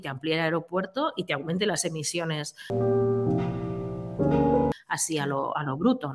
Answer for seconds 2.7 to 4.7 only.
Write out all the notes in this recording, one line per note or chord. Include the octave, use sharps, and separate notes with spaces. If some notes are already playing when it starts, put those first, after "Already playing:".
Already playing: A#2 G3 B3 G4
G4
C2 C3 F3
D2 D3 F3 A#3 C#4 G#4
A#4
A#4
B4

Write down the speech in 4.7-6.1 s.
así a lo, a lo bruto.